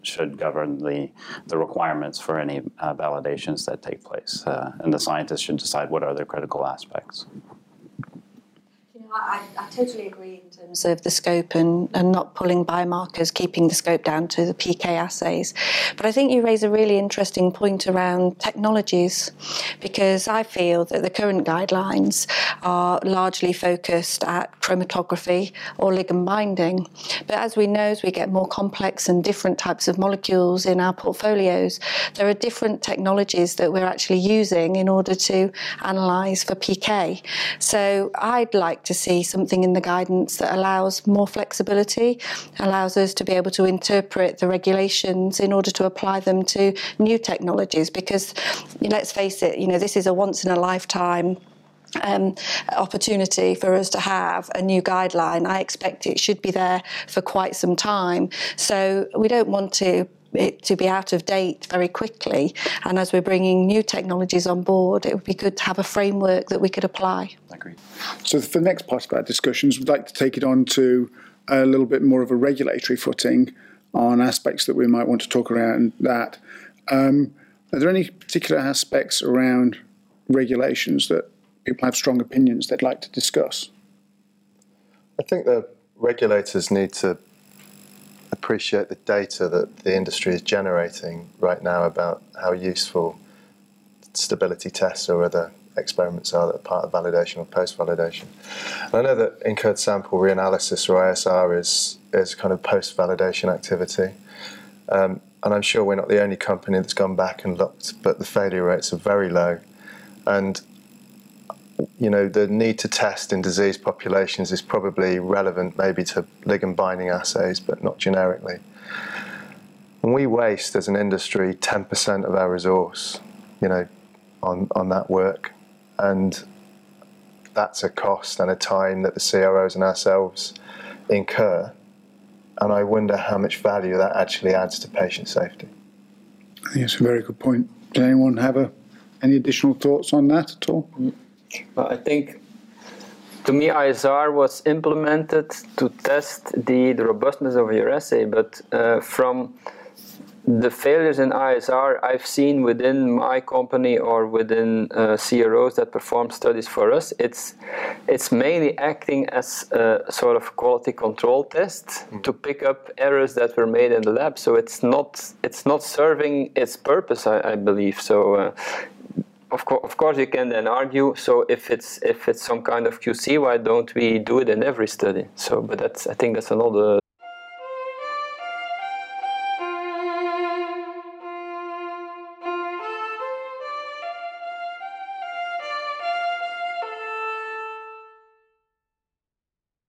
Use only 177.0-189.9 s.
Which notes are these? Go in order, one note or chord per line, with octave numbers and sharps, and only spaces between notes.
F5
C5
D5
F5
G5
G5
F4
F4
F4
A4
C5
D5
F5
F5
G5
F5
D5
F5
F5
A4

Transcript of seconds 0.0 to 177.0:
should govern the, the requirements for any uh, validations that take place. Uh, and the scientists should decide what are the critical aspects. I, I, totally agree in terms of the scope and, and not pulling biomarkers, keeping the scope down to the PK assays. But I think you raise a really interesting point around technologies because I feel that the current guidelines are largely focused at chromatography or ligand binding. But as we know, as we get more complex and different types of molecules in our portfolios, there are different technologies that we're actually using in order to analyse for PK. So I'd like to see something in the guidance that allows more flexibility, allows us to be able to interpret the regulations in order to apply them to new technologies. Because let's face it, you know, this is a once in a lifetime um, opportunity for us to have a new guideline. I expect it should be there for quite some time. So we don't want to it to be out of date very quickly. And as we're bringing new technologies on board, it would be good to have a framework that we could apply. Agreed. So for the next part of our discussions, we'd like to take it on to a little bit more of a regulatory footing on aspects that we might want to talk around that. Um, are there any particular aspects around regulations that people have strong opinions they'd like to discuss? I think the regulators need to appreciate the data that the industry is generating right now about how useful stability tests or other experiments are that are part of validation or post-validation. I know that incurred sample reanalysis or ISR is is kind of post-validation activity, um, and I'm sure we're not the only company that's gone back and looked, but the failure rates are very low, and you know the need to test in disease populations is probably relevant maybe to ligand binding assays, but not generically. And we waste as an industry 10% of our resource, you know, on, on that work and that's a cost and a time that the CROs and ourselves incur. And I wonder how much value that actually adds to patient safety. I think it's a very good point. Does anyone have a, any additional thoughts on that at all? Mm. Well, I think to me ISR was implemented to test the, the robustness of your assay, but uh, from the failures in ISR I've seen within my company or within uh, CROs that perform studies for us, it's it's mainly acting as a sort of quality control test mm. to pick up errors that were made in the lab. So it's not it's not serving its purpose, I, I believe. So. Uh, of, co of course, you can then argue. So, if it's if it's some kind of QC, why don't we do it in every study? So, but that's I think that's another